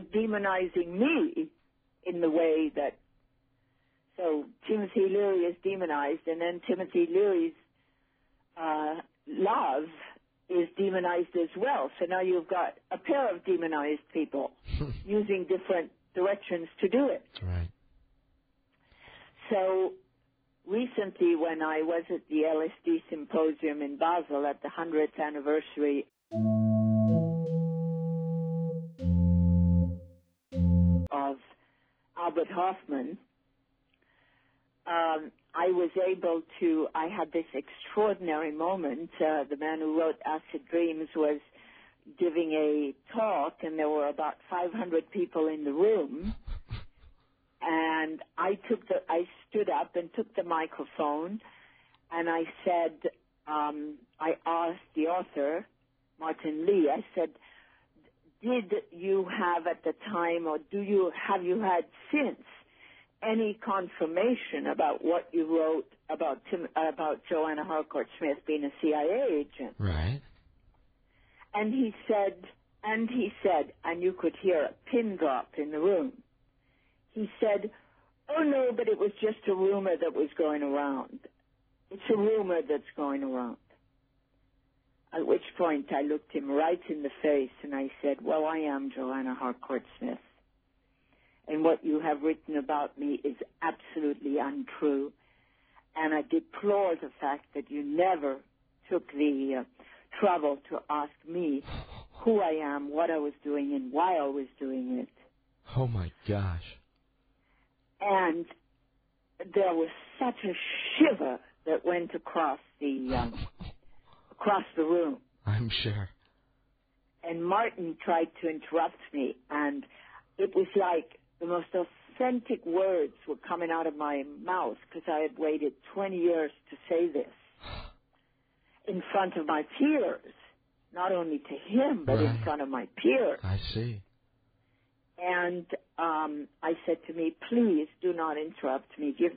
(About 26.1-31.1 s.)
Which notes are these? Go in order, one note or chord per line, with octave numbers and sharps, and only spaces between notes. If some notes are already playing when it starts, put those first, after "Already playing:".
A2 A3
E3
E3
F2 F3
F2 F3